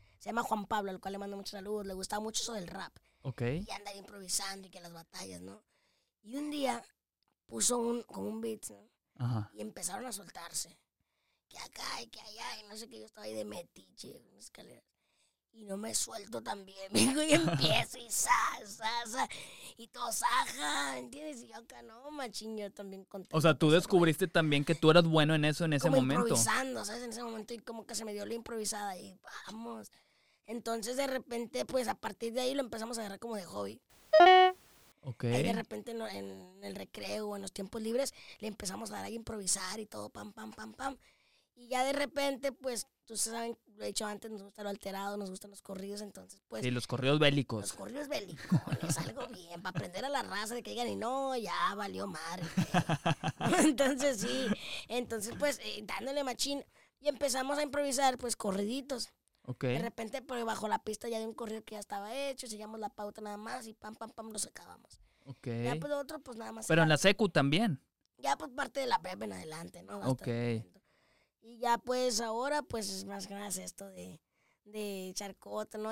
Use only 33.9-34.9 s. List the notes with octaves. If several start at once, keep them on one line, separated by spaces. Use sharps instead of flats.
D#5
F4
F#4